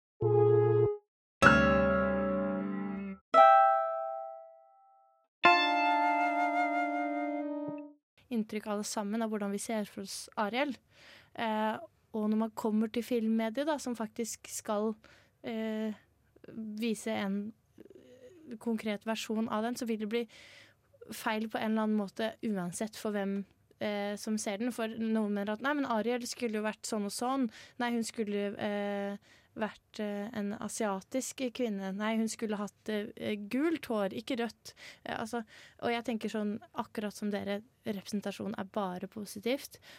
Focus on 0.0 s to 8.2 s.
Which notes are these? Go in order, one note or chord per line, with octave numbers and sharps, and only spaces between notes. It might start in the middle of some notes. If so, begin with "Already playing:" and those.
A#2 F4 G#4 A4
D2 C3 G3 C#5 E6 F6 E7
E5 G5
D4 D#4 F4 F5 A5